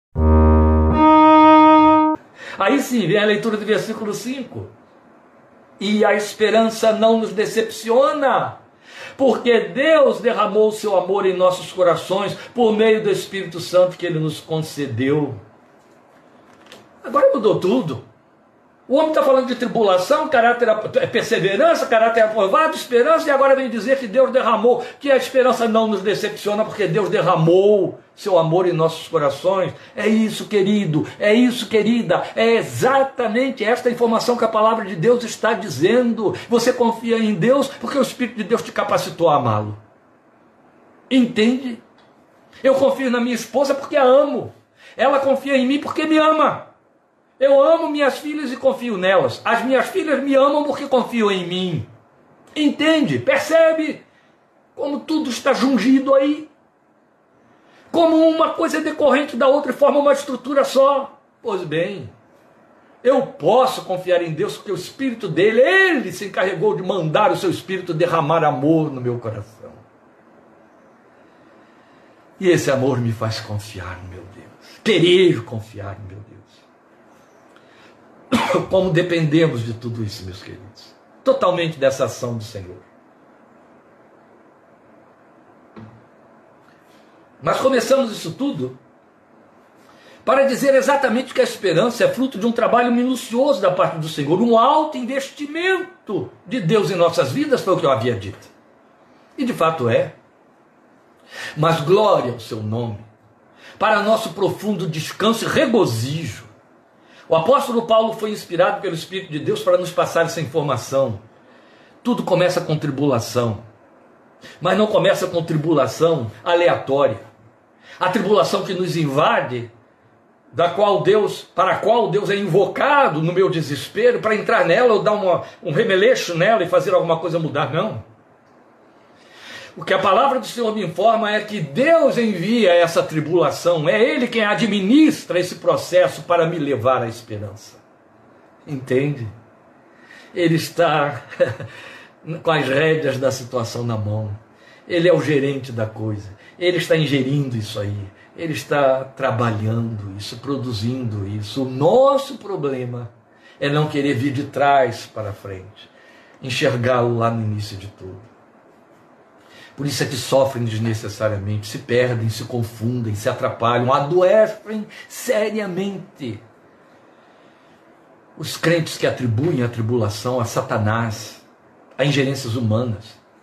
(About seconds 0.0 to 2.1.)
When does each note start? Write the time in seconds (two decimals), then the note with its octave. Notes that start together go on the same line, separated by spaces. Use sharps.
0.19 D#2
0.94 D#4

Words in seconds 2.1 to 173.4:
Aí sim, vem a leitura do versículo 5. E a esperança não nos decepciona porque Deus derramou o seu amor em nossos corações por meio do Espírito Santo que ele nos concedeu. Agora mudou tudo. O homem está falando de tribulação, caráter, é perseverança, caráter aprovado, esperança, e agora vem dizer que Deus derramou, que a esperança não nos decepciona, porque Deus derramou seu amor em nossos corações. É isso, querido, é isso, querida, é exatamente esta informação que a palavra de Deus está dizendo. Você confia em Deus porque o Espírito de Deus te capacitou a amá-lo. Entende? Eu confio na minha esposa porque a amo. Ela confia em mim porque me ama. Eu amo minhas filhas e confio nelas. As minhas filhas me amam porque confiam em mim. Entende? Percebe? Como tudo está jungido aí. Como uma coisa é decorrente da outra e forma uma estrutura só. Pois bem, eu posso confiar em Deus porque o Espírito dele, ele se encarregou de mandar o seu Espírito derramar amor no meu coração. E esse amor me faz confiar no meu Deus, querer confiar no meu Deus. Como dependemos de tudo isso, meus queridos. Totalmente dessa ação do Senhor. Mas começamos isso tudo para dizer exatamente que a esperança é fruto de um trabalho minucioso da parte do Senhor, um alto investimento de Deus em nossas vidas, foi o que eu havia dito. E de fato é. Mas glória ao seu nome, para nosso profundo descanso e regozijo o apóstolo Paulo foi inspirado pelo Espírito de Deus para nos passar essa informação. Tudo começa com tribulação. Mas não começa com tribulação aleatória. A tribulação que nos invade, da qual Deus, para a qual Deus é invocado no meu desespero para entrar nela ou dar uma, um remeleixo nela e fazer alguma coisa mudar, não. O que a palavra do Senhor me informa é que Deus envia essa tribulação, é Ele quem administra esse processo para me levar à esperança. Entende? Ele está com as rédeas da situação na mão. Ele é o gerente da coisa. Ele está ingerindo isso aí. Ele está trabalhando isso, produzindo isso. O nosso problema é não querer vir de trás para frente, enxergá-lo lá no início de tudo. Por isso é que sofrem desnecessariamente, se perdem, se confundem, se atrapalham, adoecem seriamente. Os crentes que atribuem a tribulação a Satanás, a ingerências humanas.